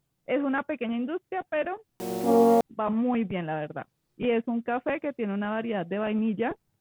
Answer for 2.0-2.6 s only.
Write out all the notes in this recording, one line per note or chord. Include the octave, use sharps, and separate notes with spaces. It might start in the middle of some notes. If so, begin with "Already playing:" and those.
Already playing: A#2 F#3
A#3 C#4